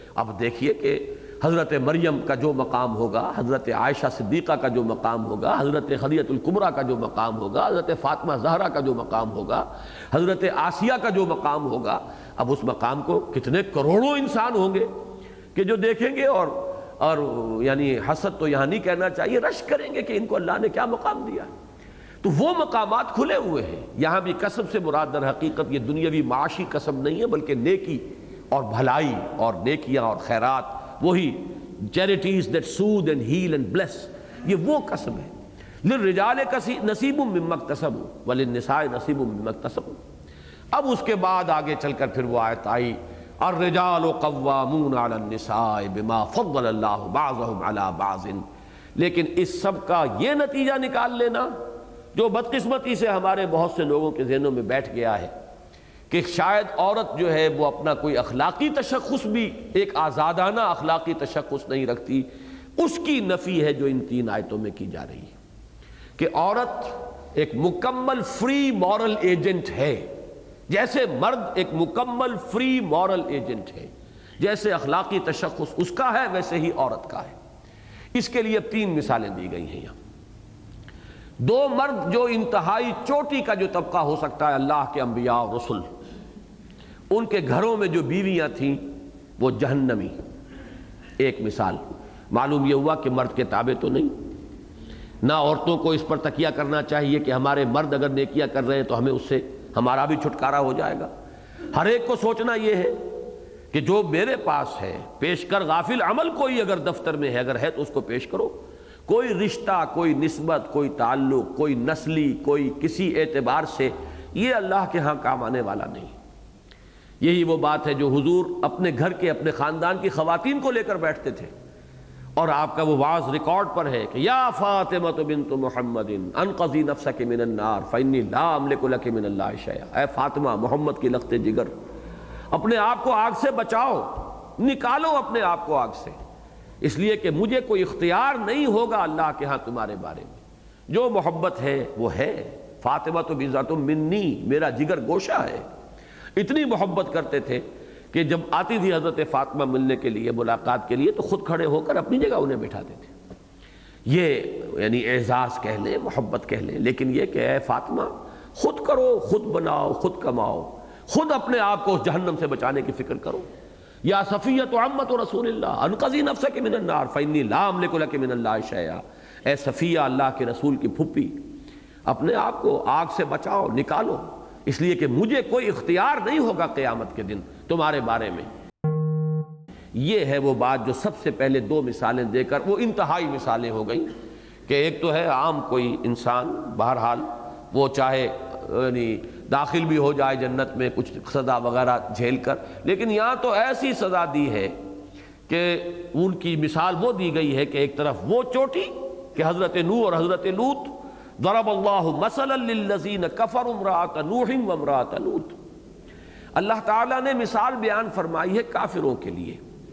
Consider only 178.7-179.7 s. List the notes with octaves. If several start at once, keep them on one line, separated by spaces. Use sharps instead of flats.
D#3